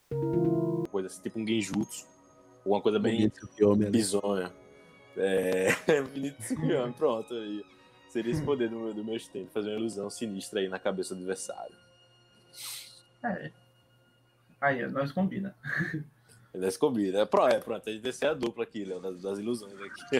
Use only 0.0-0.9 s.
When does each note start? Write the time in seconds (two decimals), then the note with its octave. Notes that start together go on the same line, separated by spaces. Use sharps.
0.11 C#3 A#4
0.22 E4
0.33 E3 G#3 F4
0.45 E4
0.55 C#3